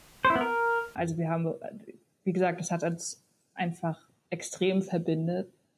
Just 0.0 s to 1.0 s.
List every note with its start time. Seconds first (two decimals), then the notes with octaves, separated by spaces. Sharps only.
0.25 C5
0.30 E4
0.35 B3
0.41 A#4